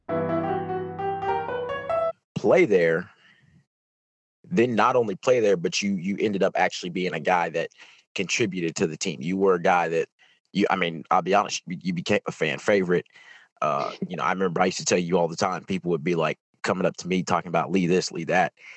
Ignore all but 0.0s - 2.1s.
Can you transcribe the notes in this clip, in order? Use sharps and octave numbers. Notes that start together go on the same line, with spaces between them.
G2 E3 B3 E4
E4
G4
F#4
F#4
G4
G4
A#4
B4
C#5
E5